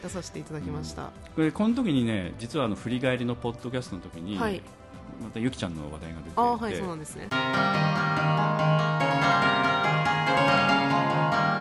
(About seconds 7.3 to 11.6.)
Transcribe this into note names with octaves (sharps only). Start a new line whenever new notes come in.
C3 A#4
G3 A#3 G5
D#3 D#5
G3 A#3
D#3
G#3
D#3
A#3
C#3 C#5
C#5
G3 A#3 C5
C5
C3 A#4
G3 A#3 A#4
D#3 G#4
A#3 G#4
C#3 C5
C#5
G3 A#3 D#5
F5
C#3 F5
F3 G#3
D#3
G3 A#3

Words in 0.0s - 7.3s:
出させていただきました、これこの時にね実はあの振り返りのポッドキャストの時に、はいまたゆきちゃんの話題が出ていて。はいそうなんですね。